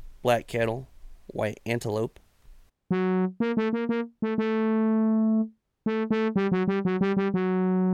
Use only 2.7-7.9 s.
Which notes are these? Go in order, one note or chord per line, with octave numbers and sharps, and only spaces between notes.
F#3
A#3
A3
A#3
A#3
A3
A3
A3
A3
G3
F#3
G3
F#3
G3
G3
F#3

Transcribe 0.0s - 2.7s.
black kettle, white antelope,